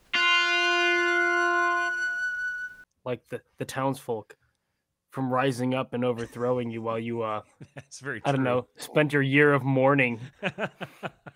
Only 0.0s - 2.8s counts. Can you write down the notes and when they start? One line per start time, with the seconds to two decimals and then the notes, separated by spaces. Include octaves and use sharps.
0.15 F4 F#6